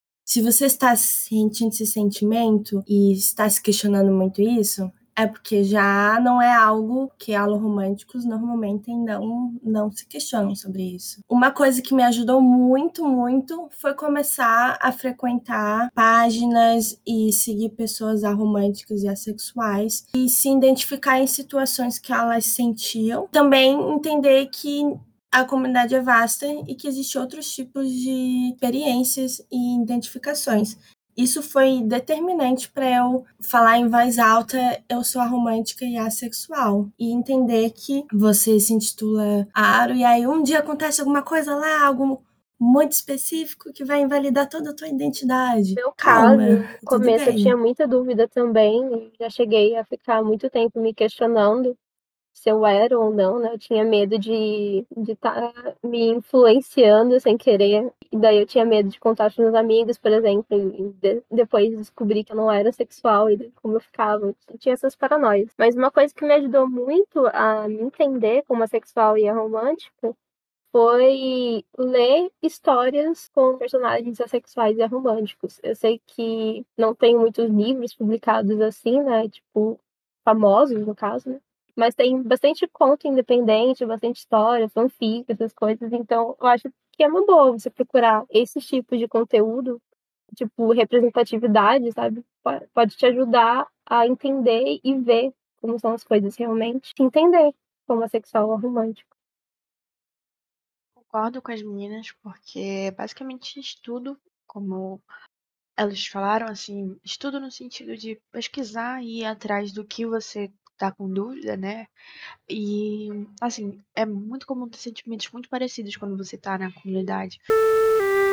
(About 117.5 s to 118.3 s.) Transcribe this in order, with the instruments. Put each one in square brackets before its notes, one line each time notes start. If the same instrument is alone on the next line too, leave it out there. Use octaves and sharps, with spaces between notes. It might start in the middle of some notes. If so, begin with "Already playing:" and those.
Already playing: [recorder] A4
G4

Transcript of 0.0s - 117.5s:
Se você está sentindo esse sentimento e está se questionando muito isso, é porque já não é algo que aloromânticos normalmente não, não se questionam sobre isso. Uma coisa que me ajudou muito, muito foi começar a frequentar páginas e seguir pessoas aromânticas e assexuais e se identificar em situações que elas sentiam. Também entender que a comunidade é vasta e que existem outros tipos de experiências e identificações. Isso foi determinante para eu falar em voz alta eu sou a romântica e assexual e entender que você se intitula Aro e aí um dia acontece alguma coisa lá, algo muito específico que vai invalidar toda a tua identidade. Meu Calma, caso, no começo eu tinha muita dúvida também, já cheguei a ficar muito tempo me questionando se eu era ou não, né? Eu tinha medo de estar tá me influenciando sem querer. E daí eu tinha medo de contar para meus amigos, por exemplo, e de, depois descobri que eu não era sexual e como eu ficava. Eu tinha essas paranoias. Mas uma coisa que me ajudou muito a me entender como assexual e romântico foi ler histórias com personagens assexuais e românticos. Eu sei que não tem muitos livros publicados assim, né? Tipo, famosos, no caso, né? Mas tem bastante conto independente, bastante história, fanfic, essas coisas. Então, eu acho que é uma boa você procurar esse tipo de conteúdo, tipo, representatividade, sabe? Pode te ajudar a entender e ver como são as coisas realmente. Entender como é sexual ou romântico. Concordo com as meninas, porque basicamente estudo, como elas falaram, assim, estudo no sentido de pesquisar e ir atrás do que você tá com dúvida, né? E, assim, é muito comum ter sentimentos muito parecidos quando você tá na comunidade.